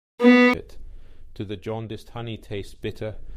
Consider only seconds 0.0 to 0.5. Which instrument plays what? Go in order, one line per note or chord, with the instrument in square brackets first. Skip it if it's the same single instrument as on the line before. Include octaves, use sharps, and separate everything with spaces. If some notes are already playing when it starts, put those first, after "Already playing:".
[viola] B3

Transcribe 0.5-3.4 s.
it? To the jaundiced honey tastes bitter,